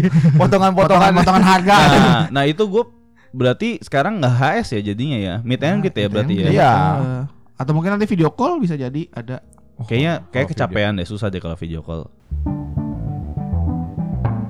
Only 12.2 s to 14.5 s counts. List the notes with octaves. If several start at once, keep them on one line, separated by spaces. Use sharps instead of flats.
D2
D3 G3 D4
D2
D3 A3 D4
A1
G2 D3
D2
D3 G3
E2
E3 B3 D4
G2
E3 G3
B1
A2 G3 B3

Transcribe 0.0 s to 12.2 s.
potongan-potongan potongan harga. Nah, nah itu gue berarti sekarang nggak HS ya jadinya ya, mid end gitu ya berarti ya. Iya. Eh, Atau mungkin nanti video call bisa jadi ada. Kayaknya kayak kecapean deh, susah deh kalau video call.